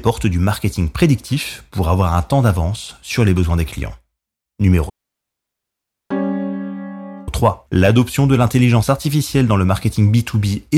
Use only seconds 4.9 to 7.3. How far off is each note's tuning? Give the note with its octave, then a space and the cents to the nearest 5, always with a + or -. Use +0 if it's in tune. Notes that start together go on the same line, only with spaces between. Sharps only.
G3 +0 C#4 +0 C#5 -15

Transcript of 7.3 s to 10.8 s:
3. L'adoption de l'intelligence artificielle dans le marketing B2B et